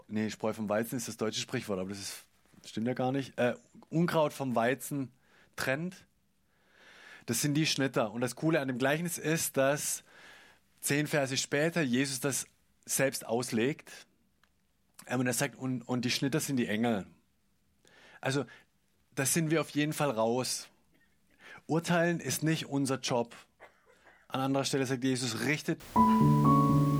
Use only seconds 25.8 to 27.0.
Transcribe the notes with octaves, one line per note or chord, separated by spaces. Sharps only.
A3 B5
D3
C#4 C#6
D3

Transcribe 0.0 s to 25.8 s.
nee, Spreu vom Weizen ist das deutsche Sprichwort, aber das ist stimmt ja gar nicht, äh, Unkraut vom Weizen trennt. Das sind die Schnitter. Und das Coole an dem Gleichnis ist, dass zehn Verse später Jesus das selbst auslegt. Ähm, und er sagt, und, und die Schnitter sind die Engel. Also, das sind wir auf jeden Fall raus. Urteilen ist nicht unser Job. An anderer Stelle sagt Jesus, richtet